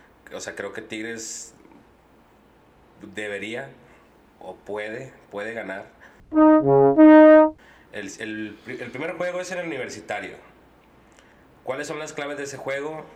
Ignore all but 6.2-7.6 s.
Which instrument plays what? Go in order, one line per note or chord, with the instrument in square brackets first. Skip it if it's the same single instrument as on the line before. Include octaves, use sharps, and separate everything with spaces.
[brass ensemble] D#4
C#3
D#4